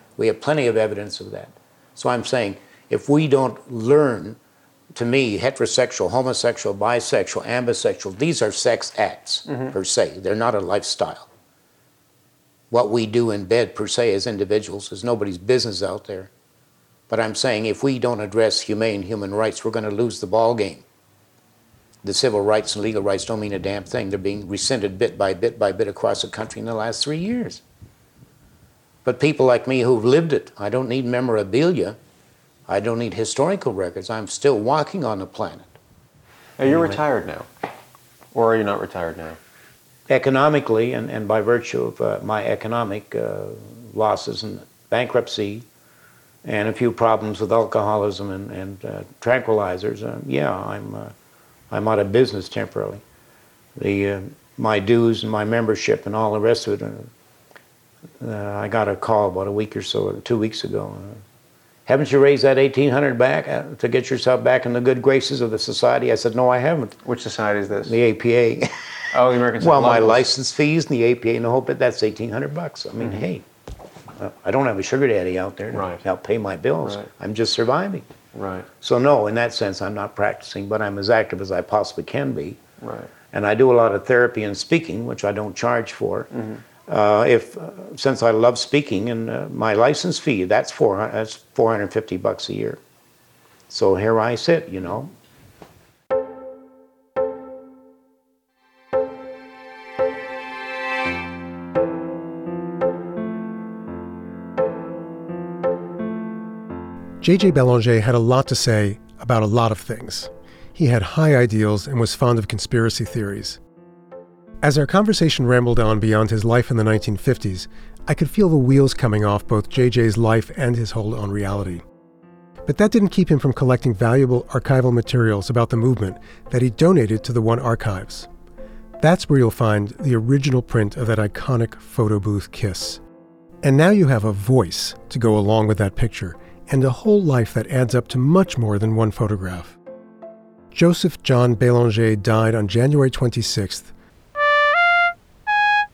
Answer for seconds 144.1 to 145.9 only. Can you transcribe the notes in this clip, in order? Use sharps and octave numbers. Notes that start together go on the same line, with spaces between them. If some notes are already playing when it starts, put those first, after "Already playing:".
D5
F5
G#5